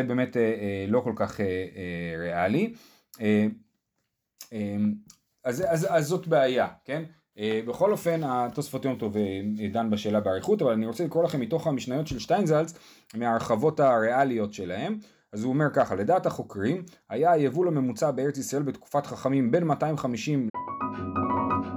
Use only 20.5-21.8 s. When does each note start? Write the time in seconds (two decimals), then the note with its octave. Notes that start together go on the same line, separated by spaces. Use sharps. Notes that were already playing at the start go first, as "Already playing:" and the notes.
20.54 B5
20.68 C#6
20.81 G#1 B5 D#6
20.98 F#2
21.16 G#1 D#6
21.23 C#6
21.30 B5
21.33 G#1 A#5 C#6
21.50 F#2 B5 D#6